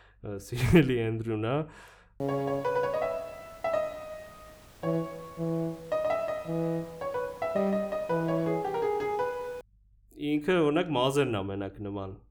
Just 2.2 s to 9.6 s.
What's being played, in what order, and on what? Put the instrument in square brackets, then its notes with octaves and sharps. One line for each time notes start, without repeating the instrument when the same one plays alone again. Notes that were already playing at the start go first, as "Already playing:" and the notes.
Already playing: [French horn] C#3
[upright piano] C#5
C#5
B4
B4
C#5
D#5
E5
E5
D#5
[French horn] E3 [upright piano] C#5
[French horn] E3
[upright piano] D#5
D#5
E5
D#5
[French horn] E3
[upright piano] C#5
B4
E5
[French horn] G3 [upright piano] D#5
[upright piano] D#5
D#5
[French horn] E3 [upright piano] B4
[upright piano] C#5
G#4
G4
A#4
G#4
G#4
B4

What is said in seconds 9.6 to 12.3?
ինքը օրինակ մազերն ամենակ նման